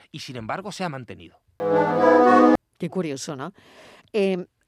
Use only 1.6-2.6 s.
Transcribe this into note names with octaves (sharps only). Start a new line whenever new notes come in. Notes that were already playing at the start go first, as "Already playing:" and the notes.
Already playing: G#2 E3
D4
B3
E4
G#2 F#4